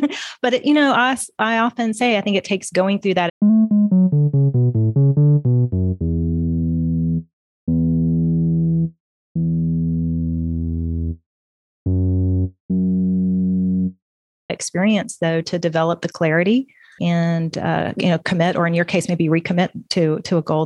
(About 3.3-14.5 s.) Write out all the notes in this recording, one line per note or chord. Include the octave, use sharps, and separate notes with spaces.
G#3
A3
G#3
F#3
D3
C#3
B2
A2
C#3
D3
B2
F#2
E2
E2
E2
F#2
F#2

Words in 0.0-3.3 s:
but it, you know, I, I often say I think it takes going through that